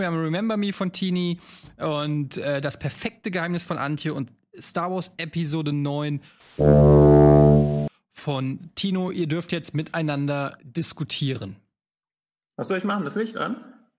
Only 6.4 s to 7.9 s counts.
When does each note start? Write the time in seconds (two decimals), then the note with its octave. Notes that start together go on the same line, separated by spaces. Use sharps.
6.60 D2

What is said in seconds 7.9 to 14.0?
von Tino. Ihr dürft jetzt miteinander diskutieren. Was soll ich machen? Das Licht an?